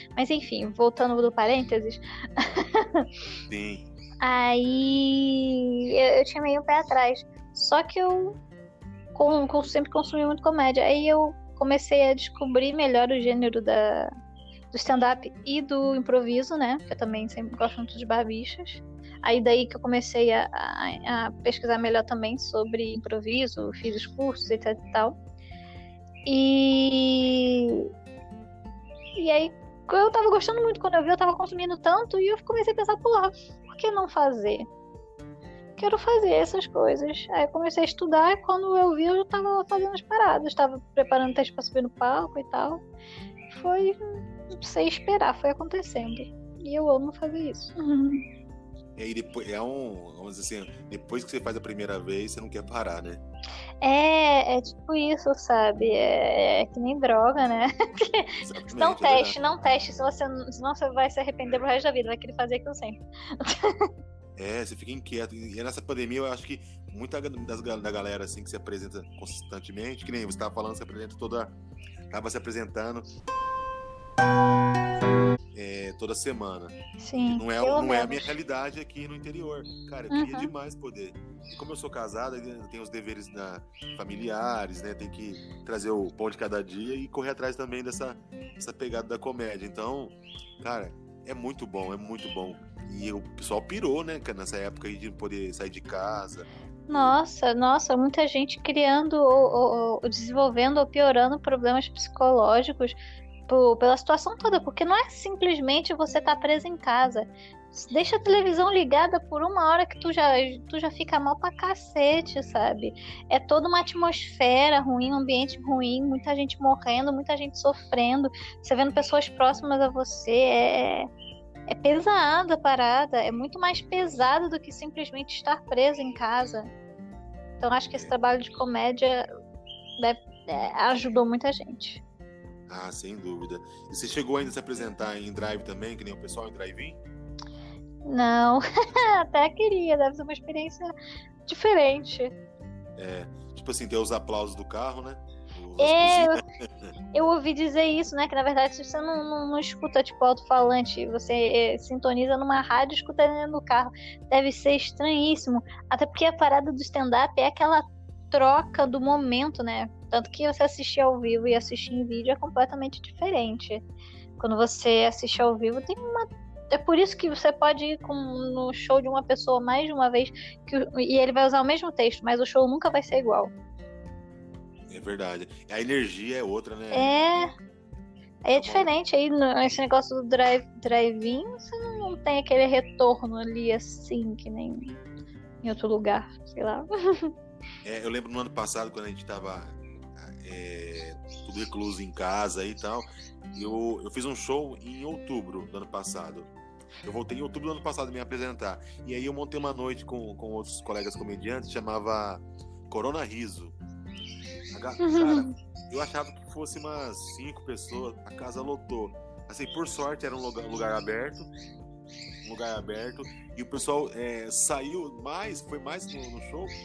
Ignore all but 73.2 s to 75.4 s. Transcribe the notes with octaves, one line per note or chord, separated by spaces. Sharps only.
C5
B2 B4 G5
F#4
B2 G3 E4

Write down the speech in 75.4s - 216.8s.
é, toda semana. Sim. Não é, não é a minha realidade aqui no interior. Cara, eu queria Uhum. demais poder. E como eu sou casada, eu tenho os deveres na, familiares, né? Tem que trazer o pão de cada dia e correr atrás também dessa, dessa pegada da comédia. Então, cara, é muito bom, é muito bom. E o pessoal pirou, né, cara, nessa época aí de poder sair de casa. Nossa, nossa, muita gente criando ou, ou- desenvolvendo ou piorando problemas psicológicos pela situação toda, porque não é simplesmente você estar preso em casa. Deixa a televisão ligada por uma hora que tu já, tu já fica mal pra cacete, sabe? É toda uma atmosfera ruim, um ambiente ruim, muita gente morrendo, muita gente sofrendo, você vendo pessoas próximas a você, é, é pesada a parada, é muito mais pesada do que simplesmente estar preso em casa. Então acho que esse trabalho de comédia deve- é, ajudou muita gente. Ah, sem dúvida. E você chegou ainda a se apresentar em drive também, que nem o pessoal em drive-in? Não, até queria, deve ser uma experiência diferente. É, tipo assim, ter os aplausos do carro, né? É, eu, eu ouvi dizer isso, né? Que na verdade se você não, não, não escuta tipo alto-falante, você é, sintoniza numa rádio e escuta dentro do carro. Deve ser estranhíssimo. Até porque a parada do stand-up é aquela troca do momento, né? Tanto que você assistir ao vivo e assistir em vídeo é completamente diferente. Quando você assiste ao vivo, tem uma. É por isso que você pode ir com, no show de uma pessoa mais de uma vez que, e ele vai usar o mesmo texto, mas o show nunca vai ser igual. É verdade. A energia é outra, né? É. Aí é diferente. Aí esse negócio do drive- drive-in, você não, não tem aquele retorno ali assim, que nem em outro lugar, sei lá. É, eu lembro no ano passado, quando a gente tava é, tudo recluso em casa e tal, eu, eu fiz um show em outubro do ano passado. Eu voltei em outubro do ano passado a me apresentar. E aí eu montei uma noite com, com outros colegas comediantes, chamava Corona Riso. Eu achava que fosse umas cinco pessoas, a casa lotou. Assim, por sorte era um lugar, lugar aberto, um lugar aberto, e o pessoal é, saiu mais, foi mais no, no show,